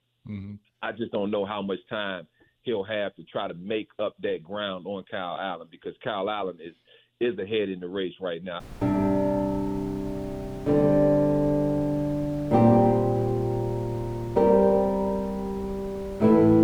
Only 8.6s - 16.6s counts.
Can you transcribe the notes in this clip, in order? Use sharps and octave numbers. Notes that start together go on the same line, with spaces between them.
C3 G3 D4
D3 G3 C4
A#2 G3 C4 G4
G3 C4 G4 A#4
A2 E3 A3 E4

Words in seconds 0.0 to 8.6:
Mm-hmm. I just don't know how much time he'll have to try to make up that ground on Kyle Allen because Kyle Allen is is ahead in the race right now.